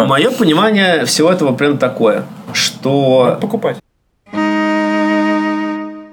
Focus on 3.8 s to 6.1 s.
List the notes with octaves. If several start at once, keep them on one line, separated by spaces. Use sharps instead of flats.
G#3 D#4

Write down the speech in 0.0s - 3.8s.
Мое понимание всего этого примерно такое, что Покупать.